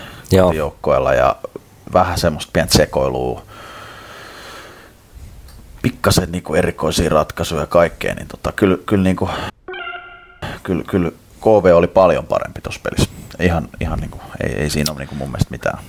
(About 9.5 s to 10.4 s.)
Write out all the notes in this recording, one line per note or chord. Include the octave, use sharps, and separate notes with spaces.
F#4
G5
F5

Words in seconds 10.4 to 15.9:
kyllä, kyllä KV oli paljon parempi tuossa pelissä. Ihan, ihan niinku, ei, ei siinä ole niinku mun mielestä mitään.